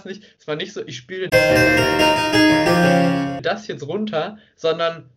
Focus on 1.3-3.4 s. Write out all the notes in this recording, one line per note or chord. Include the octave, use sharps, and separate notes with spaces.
D#3 C5
D#2
C5
D#2
A#4
D#2
D#4 A#4
D#4
D#4 G#4
D#2
F3 G4
C#3